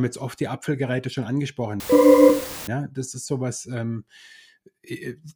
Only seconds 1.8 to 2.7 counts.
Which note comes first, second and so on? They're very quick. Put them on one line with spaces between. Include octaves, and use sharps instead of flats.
B4 D4 C5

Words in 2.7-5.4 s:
ja. Das ist sowas. Ähm, äh,